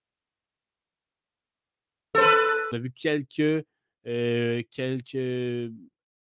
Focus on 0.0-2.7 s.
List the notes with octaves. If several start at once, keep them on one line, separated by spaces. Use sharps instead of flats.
A4 B4 C5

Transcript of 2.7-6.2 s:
a vu quelques euh, quelques